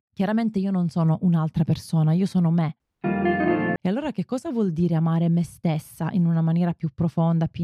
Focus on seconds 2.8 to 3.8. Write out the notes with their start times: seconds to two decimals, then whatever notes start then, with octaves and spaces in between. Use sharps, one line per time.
3.04 F2 D#3 G3 A#3 F4
3.25 F4
3.40 D#4
3.47 A#2 F3 A3 C4 F4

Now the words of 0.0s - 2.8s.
Chiaramente io non sono un'altra persona, io sono me.